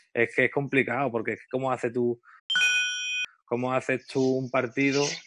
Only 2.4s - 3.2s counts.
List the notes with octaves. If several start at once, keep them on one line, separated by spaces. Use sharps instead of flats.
G7
F#6
D#7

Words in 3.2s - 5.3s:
cómo haces tú un partido